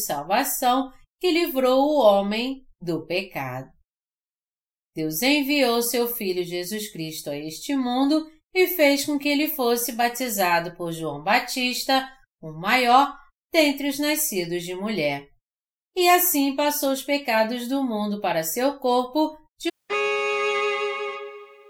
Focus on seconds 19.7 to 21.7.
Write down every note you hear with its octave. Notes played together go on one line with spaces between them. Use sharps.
G#4 C#5